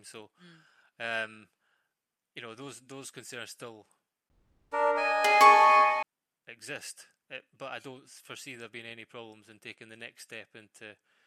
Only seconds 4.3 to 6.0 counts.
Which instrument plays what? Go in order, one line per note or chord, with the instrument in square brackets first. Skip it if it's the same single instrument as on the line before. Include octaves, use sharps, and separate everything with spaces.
[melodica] D4 A#4
D#5 G#5
[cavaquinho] G#4
A5 C#6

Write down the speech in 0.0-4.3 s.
So, mm. um, you know, those those concerns still